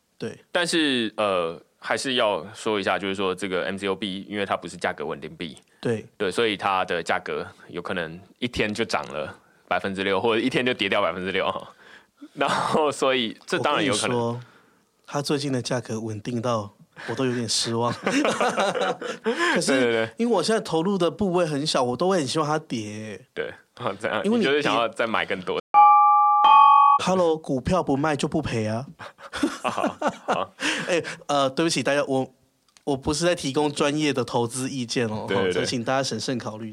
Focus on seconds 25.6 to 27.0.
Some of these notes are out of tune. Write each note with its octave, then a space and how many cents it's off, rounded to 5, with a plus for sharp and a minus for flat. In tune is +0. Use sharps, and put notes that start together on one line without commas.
G#5 +0 D6 +0
A5 -15 C#6 +25